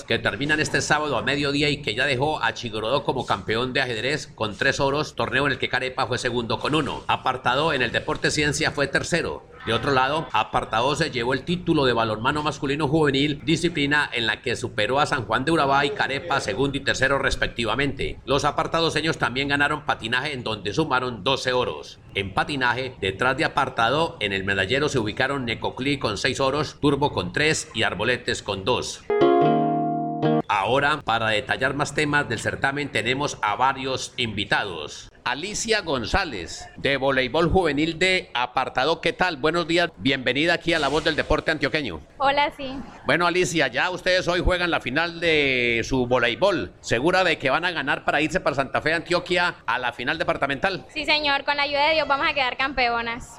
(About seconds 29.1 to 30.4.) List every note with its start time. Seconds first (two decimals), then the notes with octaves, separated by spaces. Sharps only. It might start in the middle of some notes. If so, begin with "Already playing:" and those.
Already playing: A#3 G#4 A#4
29.21 C#4 F4
29.41 D#3 A#3
30.22 D#3 A#3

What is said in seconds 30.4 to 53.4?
Ahora, para detallar más temas del certamen, tenemos a varios invitados. Alicia González, de voleibol juvenil de apartado. ¿Qué tal? Buenos días, bienvenida aquí a La Voz del Deporte Antioqueño. Hola, sí. Bueno, Alicia, ya ustedes hoy juegan la final de su voleibol. ¿Segura de que van a ganar para irse para Santa Fe, Antioquia, a la final departamental? Sí, señor, con la ayuda de Dios vamos a quedar campeonas.